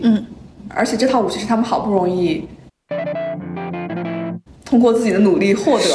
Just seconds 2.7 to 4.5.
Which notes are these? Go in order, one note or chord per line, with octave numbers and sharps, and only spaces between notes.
F2 D3 F3 D5
E5
D5
E5
F2 D3 F3
G4
F4
A2 F3 E4
F4
E4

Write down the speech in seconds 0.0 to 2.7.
嗯，而且这套武器是她们好不容易。